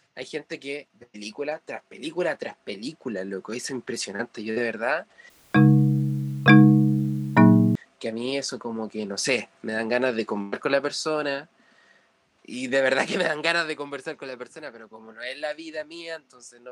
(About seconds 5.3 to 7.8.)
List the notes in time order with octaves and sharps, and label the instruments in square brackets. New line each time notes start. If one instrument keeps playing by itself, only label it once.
[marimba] C#3 G#3 D#4
C#3 G#3 D#4
A#2 F#3 A#3 D#4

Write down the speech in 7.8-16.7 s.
que a mí eso como que, no sé, me dan ganas de conversar con la persona. Y de verdad que me dan ganas de conversar con la persona, pero como no es la vida mía, entonces no